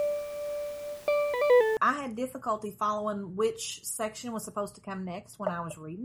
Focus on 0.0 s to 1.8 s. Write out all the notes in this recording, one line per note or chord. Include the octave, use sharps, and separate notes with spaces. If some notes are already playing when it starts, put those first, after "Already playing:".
Already playing: D5
D5
B4
D5
B4
A4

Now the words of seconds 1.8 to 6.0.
I had difficulty following which section was supposed to come next when I was reading